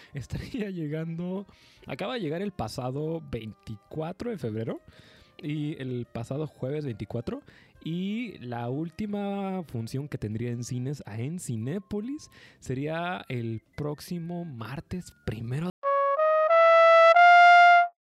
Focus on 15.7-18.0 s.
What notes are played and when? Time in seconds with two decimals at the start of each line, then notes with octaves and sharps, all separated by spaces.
15.84 C#5
16.17 D#5
16.49 E5
17.14 F5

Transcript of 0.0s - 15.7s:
Estaría llegando, acaba de llegar el pasado 24 de febrero y el pasado jueves 24 y la última función que tendría en cines en Cinépolis sería el próximo martes primero